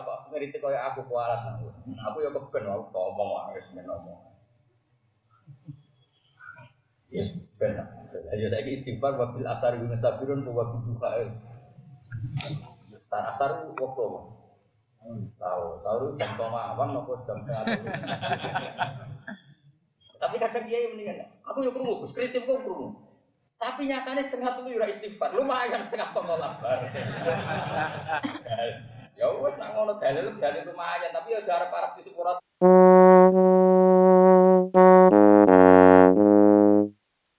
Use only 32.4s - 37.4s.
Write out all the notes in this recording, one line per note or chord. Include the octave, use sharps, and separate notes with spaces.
F#3
F#3
F#3
G#2
F#2
G#2